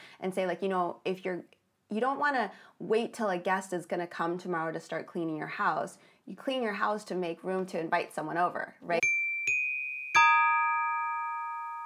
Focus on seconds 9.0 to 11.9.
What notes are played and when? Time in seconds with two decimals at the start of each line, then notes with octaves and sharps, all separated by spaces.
9.03 D7
9.47 D#7
10.15 A#5 D#6 G#6 D7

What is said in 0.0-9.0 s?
and say like you know if you're you don't want to wait till a guest is going to come tomorrow to start cleaning your house you clean your house to make room to invite someone over right